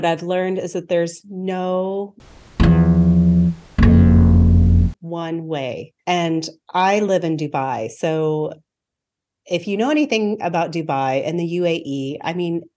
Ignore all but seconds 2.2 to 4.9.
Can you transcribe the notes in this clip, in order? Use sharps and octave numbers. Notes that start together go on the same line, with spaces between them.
E2 F3
F#1 F2